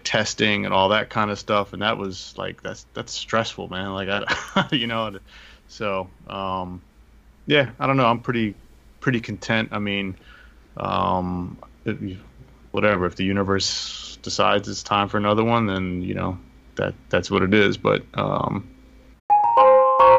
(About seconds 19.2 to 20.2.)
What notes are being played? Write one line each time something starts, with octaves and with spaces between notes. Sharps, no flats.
G#5
A#5
C5 G#5 C6
C5 A#5 C#6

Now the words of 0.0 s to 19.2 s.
testing and all that kind of stuff, and that was like that's that's stressful, man. Like I, you know, so um, yeah, I don't know. I'm pretty pretty content. I mean, um, it, whatever. If the universe decides it's time for another one, then you know that that's what it is. But um,